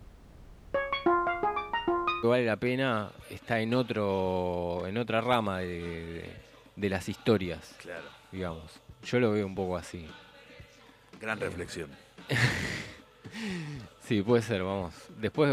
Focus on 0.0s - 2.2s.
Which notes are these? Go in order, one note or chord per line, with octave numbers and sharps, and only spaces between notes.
C#5
C#6
F4
F5
G#4
D6
A#5
F4
D#6